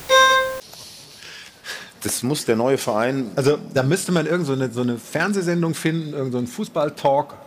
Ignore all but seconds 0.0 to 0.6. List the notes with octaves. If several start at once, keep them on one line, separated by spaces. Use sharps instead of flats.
C5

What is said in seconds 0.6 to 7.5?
Das muss der neue Verein. Also da müsste man irgend so eine, so eine Fernsehsendung finden, irgend so einen Fußball-Talk